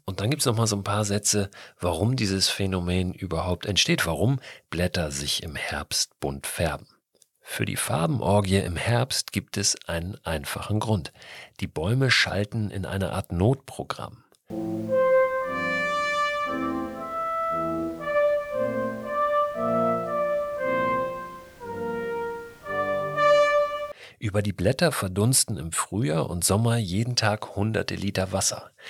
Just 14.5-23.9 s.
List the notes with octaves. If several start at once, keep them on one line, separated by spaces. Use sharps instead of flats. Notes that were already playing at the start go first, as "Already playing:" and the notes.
Already playing: A2 F3
C5
G2 F3 C4 D5
E2 E3 A3 C4
E5
E2 E3 A#3
D5
A#2 A3 C4 C5
D5
A#2 F3 A#3 E5
D5
C2 A#2 F3 C4 C5
G2 F3 A#3 A#4
G2 D3 G3 D5
D5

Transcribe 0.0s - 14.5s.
Und dann gibt es noch mal so ein paar Sätze, warum dieses Phänomen überhaupt entsteht, warum Blätter sich im Herbst bunt färben. Für die Farbenorgie im Herbst gibt es einen einfachen Grund. Die Bäume schalten in eine Art Notprogramm.